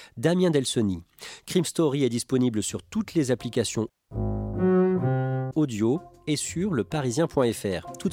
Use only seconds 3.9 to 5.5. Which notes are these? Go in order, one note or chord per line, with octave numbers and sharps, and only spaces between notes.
G#1
F#3
C3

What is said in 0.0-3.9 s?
Damien Delsoni. Crime Story est disponible sur toutes les applications